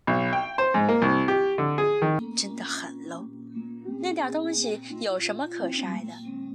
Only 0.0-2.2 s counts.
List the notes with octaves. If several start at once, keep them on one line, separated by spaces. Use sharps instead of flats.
B1
G5
C5
G#2
A#3
C2
G4
D3
G#4
D#3